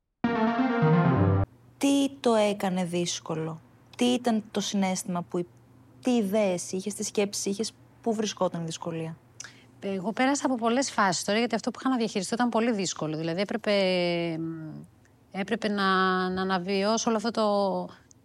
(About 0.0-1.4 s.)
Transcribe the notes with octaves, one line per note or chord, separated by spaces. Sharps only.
A#3
A3
A#3
C4
A#3
D#3
F3
C3
G2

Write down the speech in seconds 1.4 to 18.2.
Τι το έκανε δύσκολο; Τι ήταν το συνέστημα που... Τι ιδέες είχες, τι σκέψεις είχες, πού βρισκόταν η δυσκολία; Εγώ πέρασα από πολλές φάσεις τώρα, γιατί αυτό που είχα να διαχειριστώ ήταν πολύ δύσκολο. Δηλαδή έπρεπε, μ, έπρεπε να, να αναβιώσω όλο αυτό το...